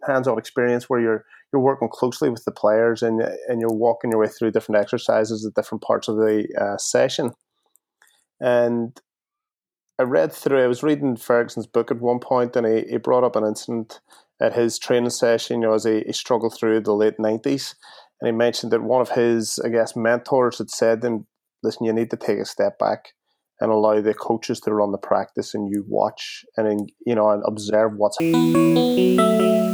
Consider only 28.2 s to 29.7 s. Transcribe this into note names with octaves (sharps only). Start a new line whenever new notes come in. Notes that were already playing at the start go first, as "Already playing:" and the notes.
Already playing: E3
B3 B4
E3 C#5
B3
F#3
A3 E5
F#3 E5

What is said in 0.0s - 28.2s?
hands-on experience where you're you're working closely with the players and and you're walking your way through different exercises at different parts of the uh, session. And I read through. I was reading Ferguson's book at one point, and he, he brought up an incident at his training session. You know, as he, he struggled through the late nineties, and he mentioned that one of his, I guess, mentors had said to him, "Listen, you need to take a step back." and allow the coaches to run the practice and you watch and you know and observe what's